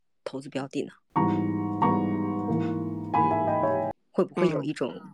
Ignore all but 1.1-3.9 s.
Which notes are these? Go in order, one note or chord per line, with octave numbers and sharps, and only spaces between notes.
G#2 E3 G3 B3 A#5 C#6
G#2 E3 G3 B3 A#5 C#6
G#2 E3 A#3
G#2 E3 A#3 G#5 B5
E5 G#5
D#5 G5
C#5 E5